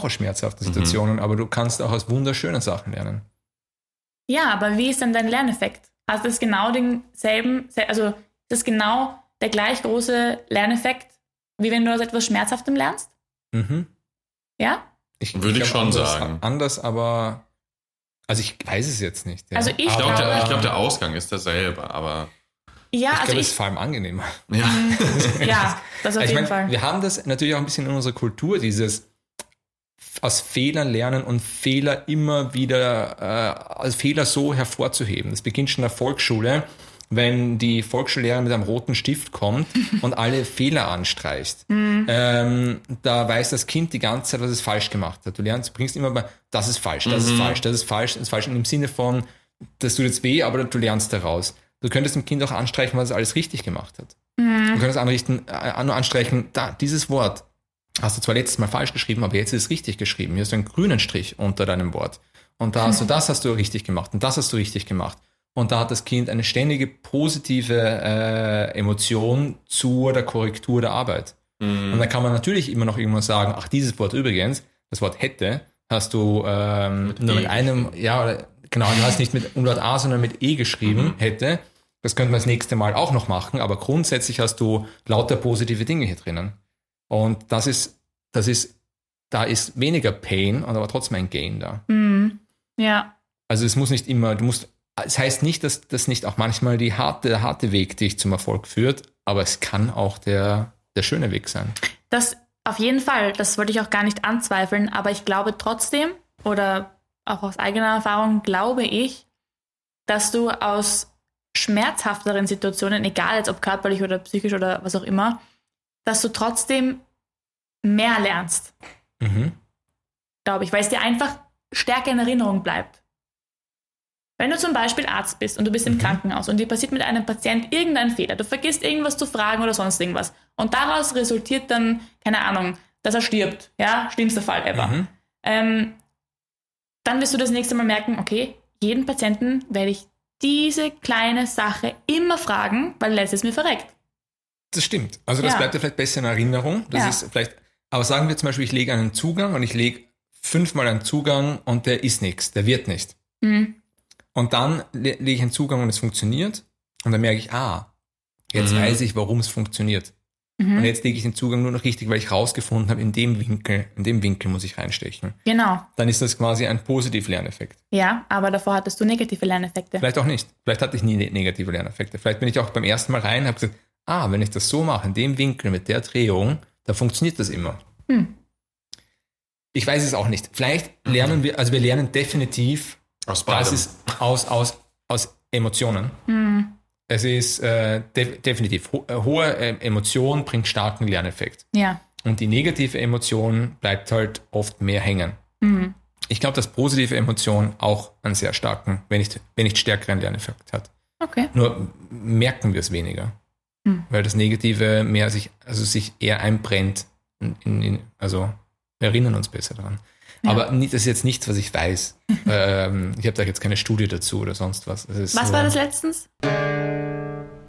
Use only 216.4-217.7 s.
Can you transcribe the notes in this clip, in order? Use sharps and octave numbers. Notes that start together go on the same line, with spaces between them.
D3 G#3